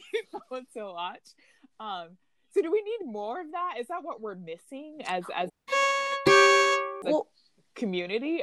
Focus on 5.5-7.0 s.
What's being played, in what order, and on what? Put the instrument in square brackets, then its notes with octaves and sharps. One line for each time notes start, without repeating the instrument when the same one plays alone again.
[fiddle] C#5
[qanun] G4 [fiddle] C#5